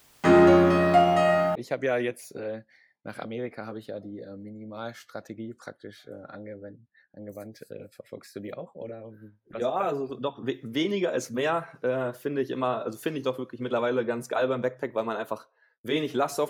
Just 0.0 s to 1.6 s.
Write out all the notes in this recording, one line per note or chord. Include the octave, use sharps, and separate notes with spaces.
F2 C#3 F3 G#3 D#5
C#5
D#5
F5
D#5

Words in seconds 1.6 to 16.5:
ich habe ja jetzt äh, nach Amerika habe ich ja die äh, Minimalstrategie praktisch äh, angewandt. angewandt. Äh, verfolgst du die auch oder? Ja, also doch we weniger ist mehr, äh, finde ich immer, also finde ich doch wirklich mittlerweile ganz geil beim Backpack, weil man einfach wenig Last auf